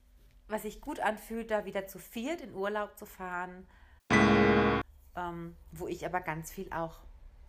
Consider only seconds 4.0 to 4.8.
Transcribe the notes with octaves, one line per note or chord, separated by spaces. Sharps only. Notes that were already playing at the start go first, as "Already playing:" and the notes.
C#2 A2 G#3 A#3 B6